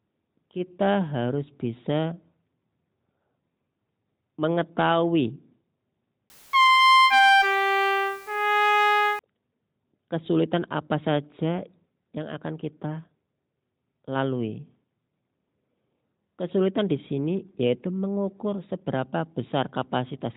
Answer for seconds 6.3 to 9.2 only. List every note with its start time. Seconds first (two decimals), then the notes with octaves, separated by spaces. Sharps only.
6.55 C6
7.12 G5
7.44 G4
8.29 G#4